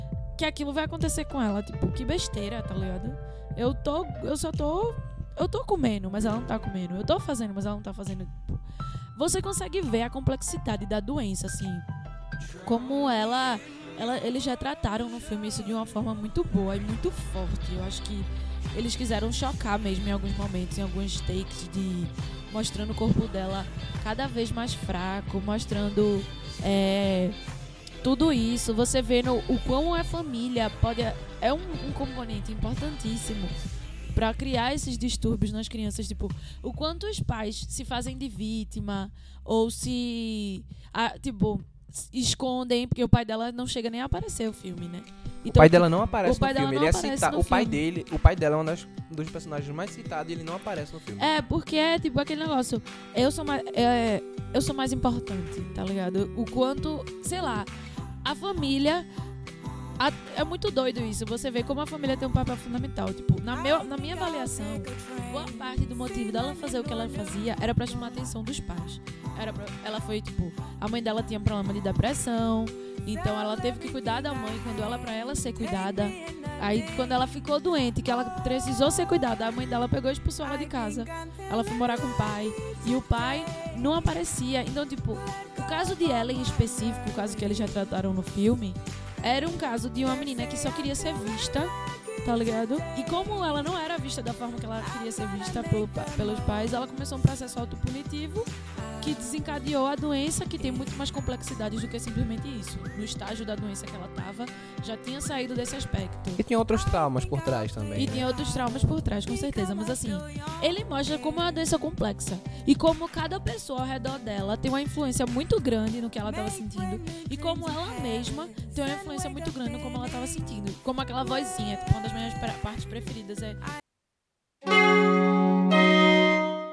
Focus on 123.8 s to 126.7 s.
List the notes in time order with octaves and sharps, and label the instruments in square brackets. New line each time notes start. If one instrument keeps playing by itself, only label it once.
[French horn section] F#3 [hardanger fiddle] C#4 [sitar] F#4 G#4
[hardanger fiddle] D#4 C6 [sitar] D#5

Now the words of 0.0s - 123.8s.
que aquilo vai acontecer com ela. Tipo, que besteira, tá ligado? Eu tô, eu só tô, eu tô comendo, mas ela não tá comendo. Eu tô fazendo, mas ela não tá fazendo. Você consegue ver a complexidade da doença, assim. Como ela, ela. Eles já trataram no filme isso de uma forma muito boa e muito forte. Eu acho que eles quiseram chocar mesmo em alguns momentos, em alguns takes de. mostrando o corpo dela cada vez mais fraco, mostrando. é, tudo isso, você vendo o quão a família pode. É um, um componente importantíssimo Pra criar esses distúrbios nas crianças, tipo, o quanto os pais se fazem de vítima ou se, ah, tipo, escondem, porque o pai dela não chega nem a aparecer o filme, né? o pai dela não aparece no filme. Ele é citado. O pai filme. dele, o pai dela é um das- dos personagens mais citados e ele não aparece no filme. É, porque é tipo aquele negócio. Eu sou mais. É, eu sou mais importante, tá ligado? O quanto, sei lá, a família. A- é muito doido isso. Você vê como a família tem um papel fundamental. Tipo, na, meu, na minha avaliação, boa parte do motivo dela fazer o que ela fazia era pra chamar a atenção dos pais. Era pra- ela foi, tipo, a mãe dela tinha problema de depressão. Então ela teve que cuidar da mãe quando ela, pra ela ser cuidada. Aí quando ela ficou doente, que ela precisou ser cuidada, a mãe dela pegou e expulsou ela de casa. Ela foi morar com o pai. E o pai não aparecia. Então, tipo, o caso de ela em específico, o caso que eles retrataram no filme, era um caso de uma menina que só queria ser vista, tá ligado? E como ela não era vista da forma que ela queria ser vista pelo pelos pais, ela começou um processo autopunitivo que desencadeou a doença, que tem muito mais complexidades do que simplesmente isso. No estágio da doença que ela tava, já tinha saído desse aspecto. E tinha outros traumas por trás também. E né? tem outros traumas por trás, com certeza. Mas assim, ele mostra como é uma doença complexa. E como cada pessoa ao redor dela tem uma influência muito grande no que ela estava sentindo. E como ela mesma tem uma influência muito grande no como ela estava sentindo. Como aquela vozinha, tipo, uma das minhas partes preferidas é